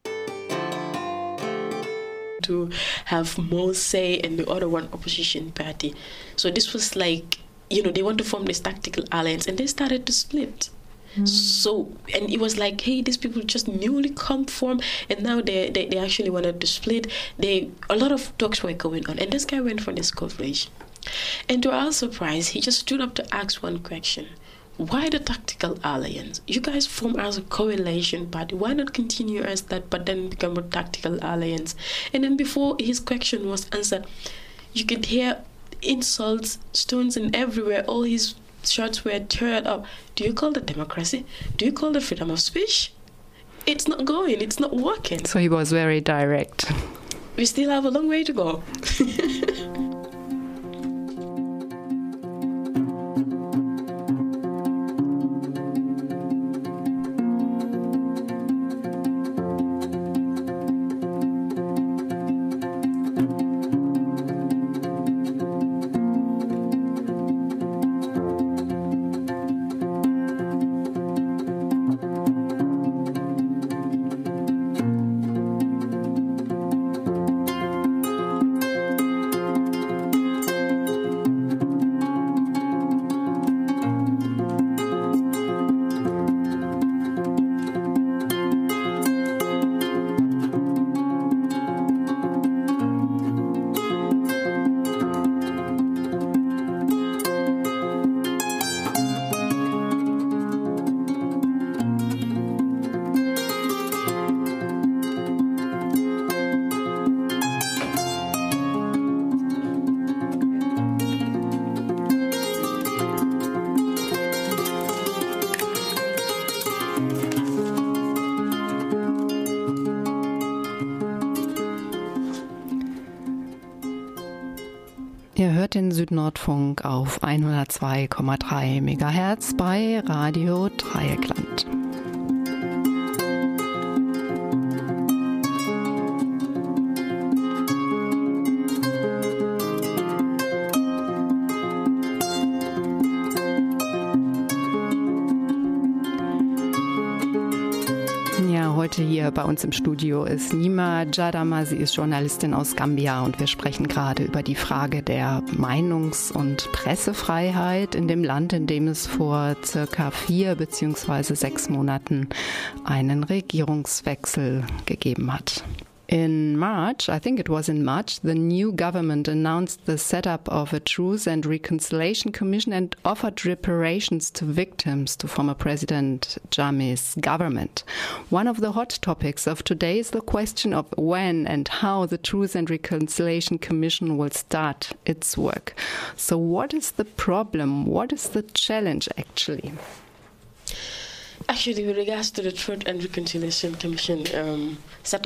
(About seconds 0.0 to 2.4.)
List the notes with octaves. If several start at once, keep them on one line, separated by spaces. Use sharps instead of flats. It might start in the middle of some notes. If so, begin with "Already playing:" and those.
G2 A4
G4
D3 F3 A3 E4
E4
G2 F4
D3 F3 A3 G4
G4
G2 A4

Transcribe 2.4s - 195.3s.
to have more say and the other one opposition party so this was like you know, they want to form this tactical alliance and they started to split. Mm. So and it was like, hey, these people just newly come from, and now they, they they actually wanted to split. They a lot of talks were going on, and this guy went for this coverage, and to our surprise, he just stood up to ask one question: Why the tactical alliance? You guys form as a coalition party. Why not continue as that, but then become a tactical alliance? And then before his question was answered, you could hear insults, stones, and everywhere. All his shots were teared up. Do you call that democracy? Do you call that freedom of speech? It's not going. It's not working. So he was very direct. We still have a long way to go. Südnordfunk auf 102,3 MHz bei Radio Dreieckland. Bei uns im Studio ist Nima Jadama. Sie ist Journalistin aus Gambia und wir sprechen gerade über die Frage der Meinungs- und Pressefreiheit in dem Land, in dem es vor circa vier beziehungsweise sechs Monaten einen Regierungswechsel gegeben hat. In March, I think it was in March, the new government announced the setup of a Truth and Reconciliation Commission and offered reparations to victims to former President Jammeh's government. One of the hot topics of today is the question of when and how the Truth and Reconciliation Commission will start its work. So, what is the problem? What is the challenge actually? Actually, with regards to the Truth and Reconciliation Commission um, set